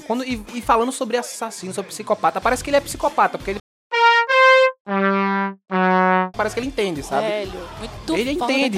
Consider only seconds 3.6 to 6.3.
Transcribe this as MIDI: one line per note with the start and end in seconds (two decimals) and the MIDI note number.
3.93 4.20 70
4.29 4.65 72
4.88 5.47 55
5.72 6.23 54